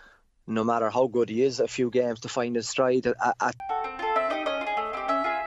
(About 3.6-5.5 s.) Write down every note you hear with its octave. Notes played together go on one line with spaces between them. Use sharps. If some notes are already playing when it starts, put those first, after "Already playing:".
Already playing: G5
F#4 A4
C4
F4 A4
C4 E5
D#4 G4 D#5
C#4 D#5
F4
G#4
A3
C4 E4 G4
C#4 E5
F4 G#4